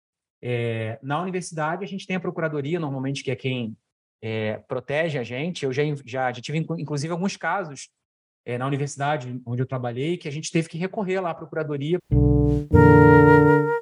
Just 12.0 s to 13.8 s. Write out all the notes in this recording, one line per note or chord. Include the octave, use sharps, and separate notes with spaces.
B1 D3
F2 A#2 D3 E3 A#4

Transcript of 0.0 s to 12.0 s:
É, na universidade, a gente tem a procuradoria, normalmente, que é quem é, protege a gente. Eu já, já, já tive, inclusive, alguns casos é, na universidade onde eu trabalhei, que a gente teve que recorrer lá à procuradoria